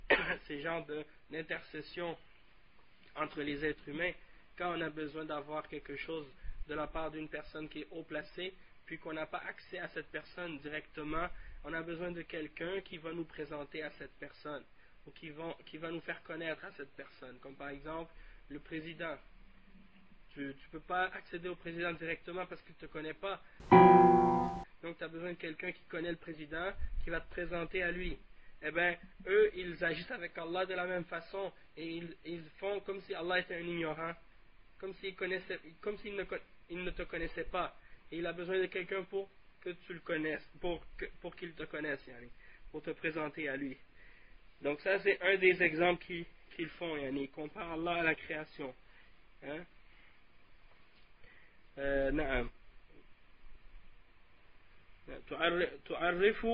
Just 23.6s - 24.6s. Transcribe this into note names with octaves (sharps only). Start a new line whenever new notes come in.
B2 F3 F#3 F4 G5 B5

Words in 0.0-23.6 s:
ces genres d'intercession entre les êtres humains, quand on a besoin d'avoir quelque chose de la part d'une personne qui est haut placée, puis qu'on n'a pas accès à cette personne directement, on a besoin de quelqu'un qui va nous présenter à cette personne, ou qui, qui va nous faire connaître à cette personne, comme par exemple le président. Tu ne peux pas accéder au président directement parce qu'il ne te connaît pas,